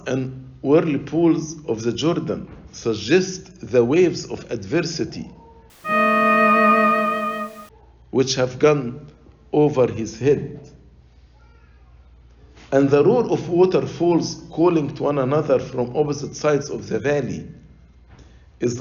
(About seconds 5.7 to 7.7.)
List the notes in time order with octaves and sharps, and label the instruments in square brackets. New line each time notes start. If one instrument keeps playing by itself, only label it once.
[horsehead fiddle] A3 D#5